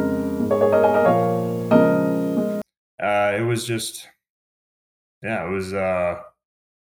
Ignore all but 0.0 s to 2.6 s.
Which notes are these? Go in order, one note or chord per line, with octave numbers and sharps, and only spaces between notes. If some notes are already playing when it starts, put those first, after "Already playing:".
Already playing: F2 C#3 G#3 A#4
G#2 G#3
G#4 C#5
G#4 C#5
A#4 D#5
D#5 G#5
A#4 D#5
A#2 F3 A#3 C#5 F5
C#3 F3 G#3 A#4 D#5
G#3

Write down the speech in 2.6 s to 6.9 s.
uh, it was just, yeah, it was uh,